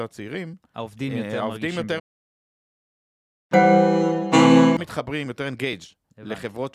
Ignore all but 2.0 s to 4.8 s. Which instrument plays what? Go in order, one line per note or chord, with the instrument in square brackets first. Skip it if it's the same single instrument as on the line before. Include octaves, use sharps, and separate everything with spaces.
[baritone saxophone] E3 [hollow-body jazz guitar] G3 [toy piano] C5 F#5
[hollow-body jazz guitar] C3 A3 [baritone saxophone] E3